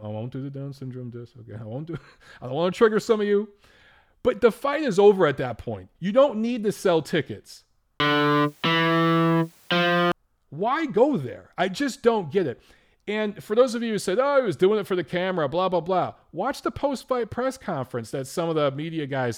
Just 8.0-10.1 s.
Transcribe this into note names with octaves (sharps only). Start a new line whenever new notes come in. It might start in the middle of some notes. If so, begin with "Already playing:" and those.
Already playing: D3
E3
F3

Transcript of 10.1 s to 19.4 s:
Why go there? I just don't get it. And for those of you who said, oh, he was doing it for the camera, blah, blah, blah, watch the post fight press conference that some of the media guys